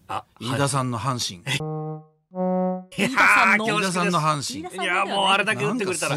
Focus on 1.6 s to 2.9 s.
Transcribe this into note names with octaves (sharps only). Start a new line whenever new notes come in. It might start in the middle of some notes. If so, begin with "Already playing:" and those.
Already playing: D#3
F#3